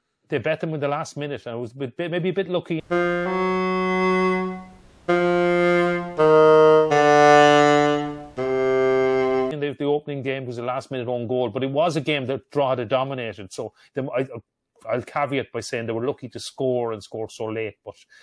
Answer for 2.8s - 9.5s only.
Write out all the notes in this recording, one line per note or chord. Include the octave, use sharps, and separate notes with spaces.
F3
F#3
F3
D#3
D3
C3